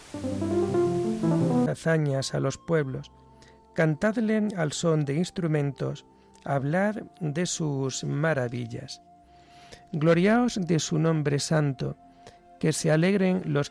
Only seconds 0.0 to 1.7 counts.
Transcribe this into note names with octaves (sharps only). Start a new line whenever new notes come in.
G2 D4
C4
G2 D4
E4
G3 F4
G4
C3
F4
F3
A3
E3 E4
D4
C3 C4
B3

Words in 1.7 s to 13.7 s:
hazañas a los pueblos, cantadle al son de instrumentos, hablad de sus maravillas. Gloriaos de su nombre santo, que se alegren los